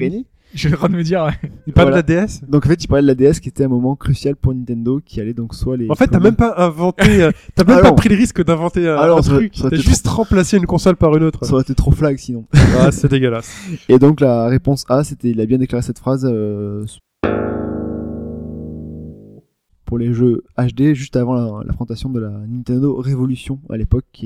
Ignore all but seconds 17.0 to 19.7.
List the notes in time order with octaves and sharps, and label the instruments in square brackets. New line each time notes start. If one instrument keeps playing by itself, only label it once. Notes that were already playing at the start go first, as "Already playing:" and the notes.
[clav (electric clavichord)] G#1 [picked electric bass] D#2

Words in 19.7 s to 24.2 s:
pour les jeux HD juste avant la, la de la Nintendo Revolution à l'époque, qui